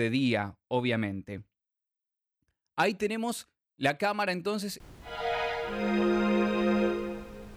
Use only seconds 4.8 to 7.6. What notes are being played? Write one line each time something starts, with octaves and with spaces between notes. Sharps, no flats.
A#4 D#5 F5 F#5 G#5 B5
G#3 F4 A#4 C5 D#6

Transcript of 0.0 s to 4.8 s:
de día, obviamente. Ahí tenemos la cámara entonces